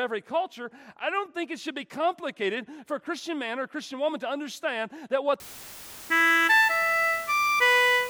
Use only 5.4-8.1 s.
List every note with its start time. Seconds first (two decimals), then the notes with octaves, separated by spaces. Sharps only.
6.11 E4
6.49 A5
6.70 E5
7.28 D6
7.61 B4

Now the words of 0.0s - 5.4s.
every culture. I don't think it's it should be complicated for a Christian man or a Christian woman to understand that what